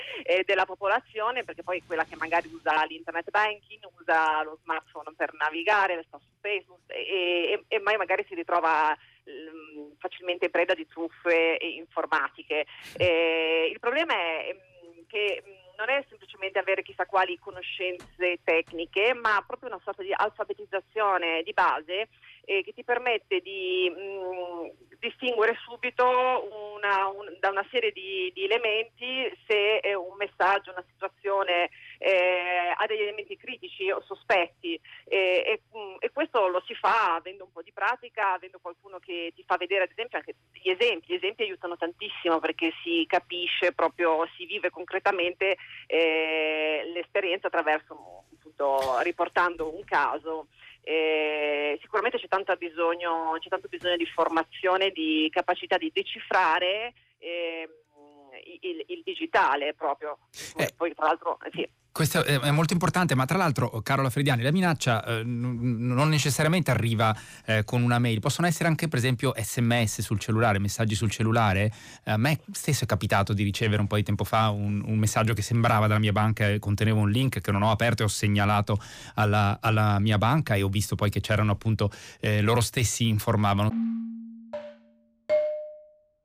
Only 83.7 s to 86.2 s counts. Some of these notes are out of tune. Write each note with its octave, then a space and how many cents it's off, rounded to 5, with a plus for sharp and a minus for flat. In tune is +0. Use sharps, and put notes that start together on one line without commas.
A#3 -40
D5 +15
D#5 -45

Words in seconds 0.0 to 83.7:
e della popolazione, perché poi quella che magari usa l'internet banking, usa lo smartphone per navigare, sta su Facebook e, e, e magari si ritrova facilmente preda di truffe informatiche. Eh, il problema è mm, che mm, non è semplicemente avere chissà quali conoscenze tecniche, ma proprio una sorta di alfabetizzazione di base eh, che ti permette di mh, mm, distinguere subito una, un, da una serie di, di elementi se è un messaggio, una situazione eh, ha degli elementi critici o sospetti eh, e, questo lo si fa avendo un po' di pratica, avendo qualcuno che ti fa vedere ad esempio anche gli esempi, gli esempi aiutano tantissimo perché si capisce proprio, si vive concretamente eh, l'esperienza attraverso appunto riportando un caso. Eh, sicuramente c'è tanto, bisogno, c'è tanto bisogno di formazione, di capacità di decifrare eh, il, il, digitale proprio. Eh. Poi tra l'altro sì. Questo è molto importante, ma tra l'altro, Carola Frediani, la minaccia eh, non necessariamente arriva eh, con una mail, possono essere anche per esempio sms sul cellulare, messaggi sul cellulare. A me stesso è capitato di ricevere un po' di tempo fa un, un, messaggio che sembrava dalla mia banca e conteneva un link che non ho aperto e ho segnalato alla, alla mia banca e ho visto poi che c'erano appunto eh, loro stessi informavano